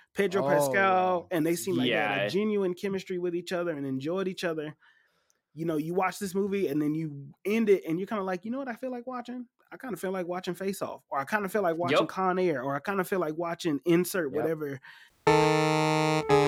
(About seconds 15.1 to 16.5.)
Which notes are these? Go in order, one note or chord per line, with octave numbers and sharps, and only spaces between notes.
D#3 A4
D3 G#4